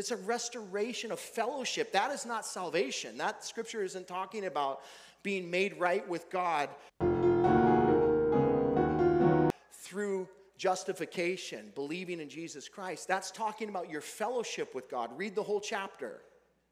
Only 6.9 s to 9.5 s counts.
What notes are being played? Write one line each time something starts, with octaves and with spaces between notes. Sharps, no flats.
F1 F4
F4
D#2 D#3 A#3 F#4
G#4
D#2 A#4
C#3 G#3 B3 G#4
D#2 F#4
F4
D#3 F#3 B3 F#4